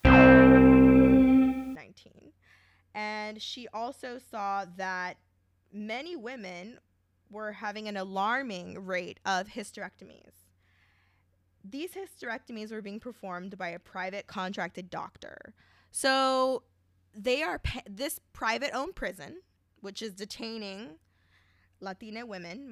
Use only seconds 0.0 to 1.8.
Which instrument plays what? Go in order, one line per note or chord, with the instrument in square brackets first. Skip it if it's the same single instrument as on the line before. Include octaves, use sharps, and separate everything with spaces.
[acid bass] C2 [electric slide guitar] C4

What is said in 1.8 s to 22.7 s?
19. And she also saw that many women were having an alarming rate of hysterectomies. These hysterectomies were being performed by a private contracted doctor. So they are this private owned prison, which is detaining Latina women,